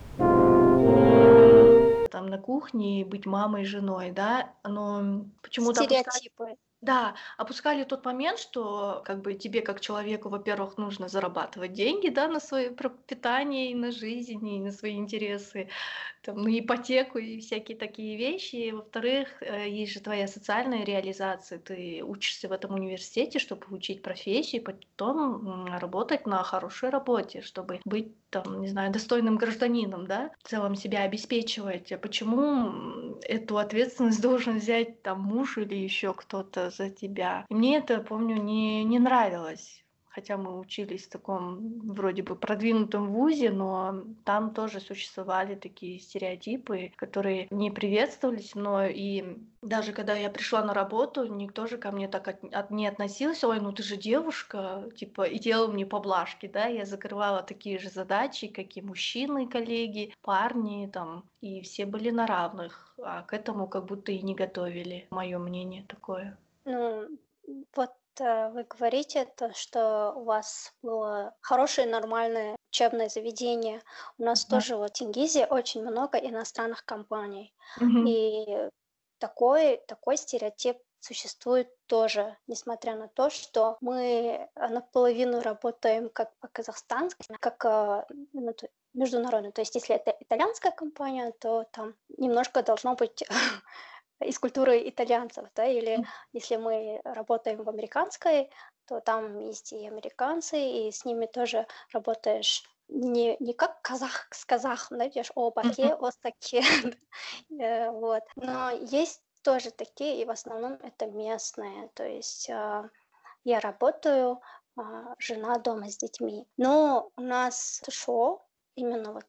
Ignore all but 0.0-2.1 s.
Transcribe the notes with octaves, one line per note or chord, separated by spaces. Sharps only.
B1 G#2 C3 F4
A2 A#3 A#4